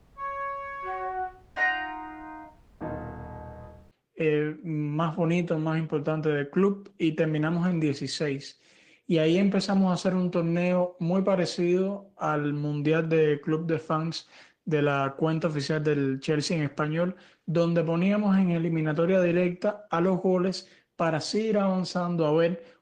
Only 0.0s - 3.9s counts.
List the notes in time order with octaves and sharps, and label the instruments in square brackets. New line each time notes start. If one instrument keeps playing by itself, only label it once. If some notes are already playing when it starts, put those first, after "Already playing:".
[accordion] C#5
[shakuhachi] F#4
[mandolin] D#4 F4 F#5 A#5
[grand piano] D#1 B2 D#3 D#4 F4